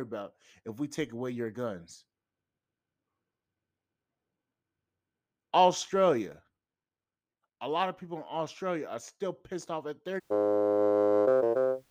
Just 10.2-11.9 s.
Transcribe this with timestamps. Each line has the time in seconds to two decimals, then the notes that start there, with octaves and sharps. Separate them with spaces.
10.31 G#2
11.27 C3
11.42 A#2
11.55 C3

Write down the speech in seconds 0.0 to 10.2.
about if we take away your guns. Australia. A lot of people in Australia are still pissed off at their